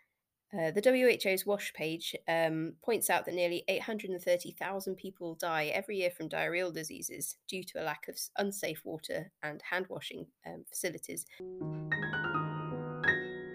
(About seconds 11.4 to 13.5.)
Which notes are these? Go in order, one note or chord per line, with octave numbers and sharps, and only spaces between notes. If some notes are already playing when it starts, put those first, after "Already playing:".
Already playing: F#3
D#3
A#6
G#3
G#6
F#6
F6
D#3 D#6
B3
G#6
F#3 A#6